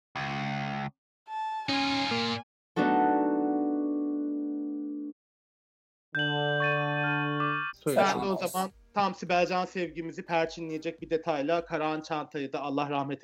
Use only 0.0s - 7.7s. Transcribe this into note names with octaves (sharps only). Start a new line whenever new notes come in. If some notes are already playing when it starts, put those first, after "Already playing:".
C#2
A5
C#4 D#4 F4 G#5
A#2 A#3 F4
A3 B3 D4 D#4 F#4 A4
D3 G6 F#7
C#6 A6 D#7
F6
D6